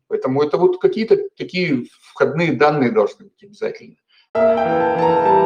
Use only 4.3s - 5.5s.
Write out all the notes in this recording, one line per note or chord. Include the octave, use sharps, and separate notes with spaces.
A#3 E5
G5
E3
A5
E3 A5
A#5
G3 A5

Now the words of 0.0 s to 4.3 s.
Поэтому это вот какие-то такие входные данные должны быть обязательно.